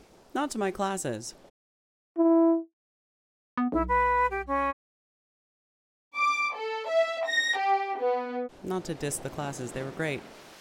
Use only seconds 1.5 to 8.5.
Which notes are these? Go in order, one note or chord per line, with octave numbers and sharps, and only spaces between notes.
E4
B3
B1 E4
B4
G4
C#4
D6
A4
E5
A#6
G4
B3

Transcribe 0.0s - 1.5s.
not to my classes,